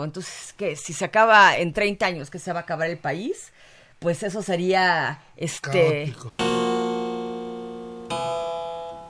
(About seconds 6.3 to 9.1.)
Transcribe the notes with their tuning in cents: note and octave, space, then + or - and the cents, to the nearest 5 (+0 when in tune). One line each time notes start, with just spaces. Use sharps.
F3 +15 A#3 +0 F#4 +0
E3 +25 D#6 -15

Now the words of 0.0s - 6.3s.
Entonces, que si se acaba en 30 años que se va a acabar el país, pues eso sería este